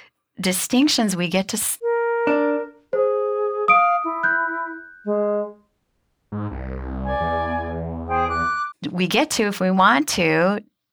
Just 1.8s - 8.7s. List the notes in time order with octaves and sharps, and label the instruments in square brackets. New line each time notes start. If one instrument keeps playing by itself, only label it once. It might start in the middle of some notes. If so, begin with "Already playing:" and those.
[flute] A#4
[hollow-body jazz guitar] D4
[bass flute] G#4 [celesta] C5
[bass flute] F5 [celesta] D#6 D7
[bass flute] E4
[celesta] F#6 G6
[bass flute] G#3
[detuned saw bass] G#2
C2
[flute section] D5 G#5
[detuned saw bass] E2
[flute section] G#4 C5 G5
D6 F#6